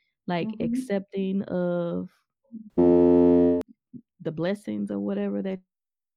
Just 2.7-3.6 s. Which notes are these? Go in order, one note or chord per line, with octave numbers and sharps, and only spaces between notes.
F2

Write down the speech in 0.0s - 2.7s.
like mm-hmm. accepting of